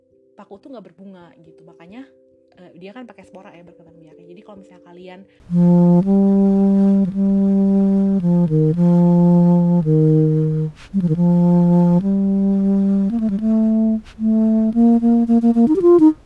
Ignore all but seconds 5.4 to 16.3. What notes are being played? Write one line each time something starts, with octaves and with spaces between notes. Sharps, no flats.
F3
G3
F3
G3
F3
D#3
F3
D#3
G3
F3
D#3
F3
G3
A#3
A3
G3
A3
A3
A#3
A#3
A#3
A#3
A#3
D#4
G4
F4
D#4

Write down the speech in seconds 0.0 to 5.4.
paku tuh nggak berbunga gitu. Makanya uh, dia kan pakai spora ya berkembang biaknya jadi kalau misalnya kalian